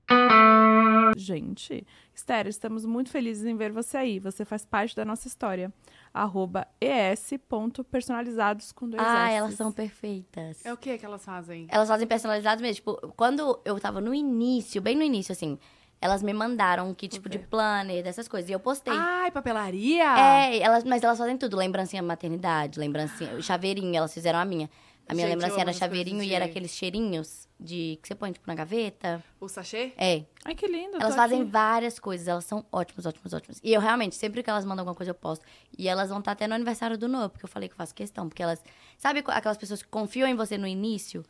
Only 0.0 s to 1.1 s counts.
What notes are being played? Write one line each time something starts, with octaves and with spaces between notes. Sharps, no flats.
B3
A3